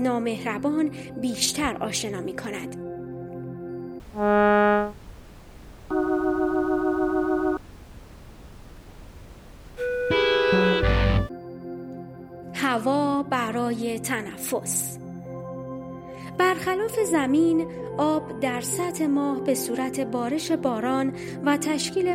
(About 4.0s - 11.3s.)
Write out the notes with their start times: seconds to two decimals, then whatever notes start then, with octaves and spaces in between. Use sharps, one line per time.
4.16 G#3
5.90 D#4 F#4
9.78 B4
10.11 E4 G4 G#4
10.52 F#3
10.83 A1 G2 B3 D5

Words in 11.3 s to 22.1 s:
هوا برای تنفس برخلاف زمین آب در سطح ماه به صورت بارش باران و تشکیل